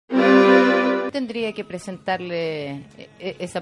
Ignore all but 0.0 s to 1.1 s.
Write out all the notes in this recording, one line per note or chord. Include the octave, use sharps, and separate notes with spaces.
G3 C4 F4 B4 D5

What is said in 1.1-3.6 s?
tendría que presentarle esa